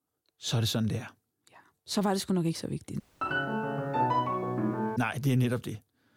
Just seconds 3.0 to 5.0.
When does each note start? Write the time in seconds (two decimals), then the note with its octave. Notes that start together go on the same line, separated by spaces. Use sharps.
3.21 E6
3.30 C#3 F#6
3.47 A3
3.63 C#3
3.78 C#3
3.94 B2 A5
4.10 B2 B5
4.25 F#3 C#6
4.42 B2
4.58 A2
4.73 A3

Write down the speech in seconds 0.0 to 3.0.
så er det sådan, det er. Så var det sgu nok ikke så vigtigt.